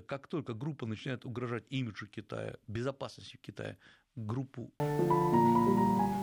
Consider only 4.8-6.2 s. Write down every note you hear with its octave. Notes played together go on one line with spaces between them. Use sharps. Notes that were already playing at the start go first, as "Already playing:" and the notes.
Already playing: D3 A5
F3
B5
A#2 A#5
B5
G3
A#5
G#5